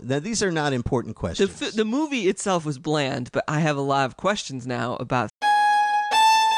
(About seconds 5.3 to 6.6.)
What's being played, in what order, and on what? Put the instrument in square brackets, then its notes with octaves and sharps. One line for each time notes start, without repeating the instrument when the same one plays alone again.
[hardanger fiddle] G#5
A5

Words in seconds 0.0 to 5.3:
Now, these are not important The questions. fi- the movie itself was bland, but I have a lot of questions now about